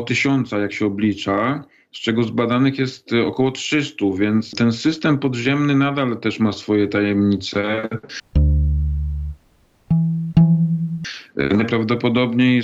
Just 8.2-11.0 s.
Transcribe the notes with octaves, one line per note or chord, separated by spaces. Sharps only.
D2
E3
E3 F3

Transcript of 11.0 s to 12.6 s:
E, najprawdopodobniej